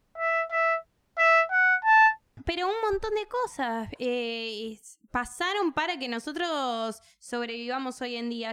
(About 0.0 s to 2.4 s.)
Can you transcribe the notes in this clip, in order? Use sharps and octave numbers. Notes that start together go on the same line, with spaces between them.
E5
E5
E5
F#5
A5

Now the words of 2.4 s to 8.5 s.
un- pero un montón de cosas eh, pasaron para que nosotros sobrevivamos hoy en día.